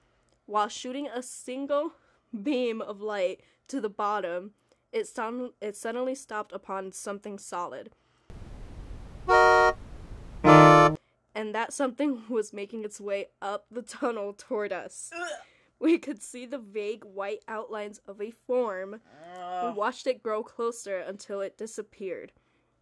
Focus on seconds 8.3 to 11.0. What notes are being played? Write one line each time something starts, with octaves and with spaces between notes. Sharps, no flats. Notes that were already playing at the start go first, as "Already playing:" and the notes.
F#4 A#4 D#5
D#3 F4 A4 D5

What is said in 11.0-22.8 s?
And that something was making its way up the tunnel toward us. We could see the vague white outlines of a form we watched it grow closer until it disappeared,